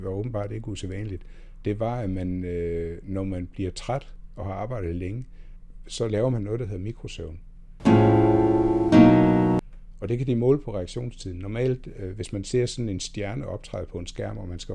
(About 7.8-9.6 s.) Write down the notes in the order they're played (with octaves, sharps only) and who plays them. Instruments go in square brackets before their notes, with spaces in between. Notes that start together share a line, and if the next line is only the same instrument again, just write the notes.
[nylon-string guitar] A2 F3 G#3 C#4
B2 F#3 A#3 D#4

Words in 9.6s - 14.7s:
Og det kan de måle på reaktionstiden. Normalt, øh, hvis man ser sådan en stjerne optræde på en skærm, og man skal